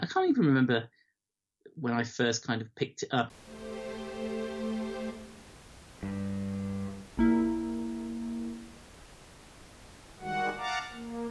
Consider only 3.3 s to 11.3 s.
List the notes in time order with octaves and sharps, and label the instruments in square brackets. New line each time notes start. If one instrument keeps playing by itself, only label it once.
[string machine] A3 G4 C5
[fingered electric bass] G2
[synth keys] A#1 A#3 E4
[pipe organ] D#3 G3 G#3 F#4 F#5
F5 F#5 A5 A#5 D6
A#3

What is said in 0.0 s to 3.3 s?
I can't even remember when I first kind of picked it up.